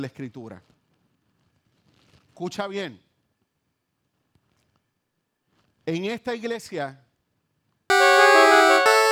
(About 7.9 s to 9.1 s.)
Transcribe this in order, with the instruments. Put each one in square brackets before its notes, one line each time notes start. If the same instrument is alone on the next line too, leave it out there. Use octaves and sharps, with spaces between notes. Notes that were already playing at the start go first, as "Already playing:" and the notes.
Already playing: [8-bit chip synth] G4 [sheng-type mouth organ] F#5
[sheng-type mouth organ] C#5
G#4
E4
F#5
C#5
[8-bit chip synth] A4 [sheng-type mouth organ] E5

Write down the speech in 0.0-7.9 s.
la escritura. Escucha bien. En esta iglesia,